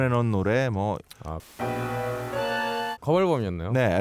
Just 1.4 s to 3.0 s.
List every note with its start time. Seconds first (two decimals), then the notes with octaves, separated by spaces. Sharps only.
1.59 A#1 B2 B4 G5
2.33 A#3 C#5 A5 F#6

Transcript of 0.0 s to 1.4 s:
레논 노래 뭐아